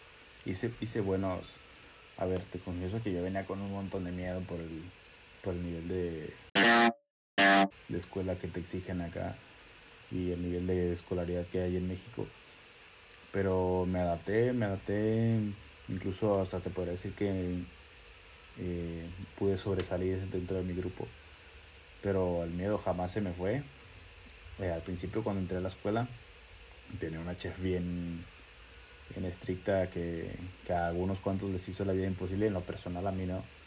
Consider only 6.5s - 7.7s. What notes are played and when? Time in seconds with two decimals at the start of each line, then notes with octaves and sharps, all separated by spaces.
6.56 G2
6.64 A#2
7.39 G2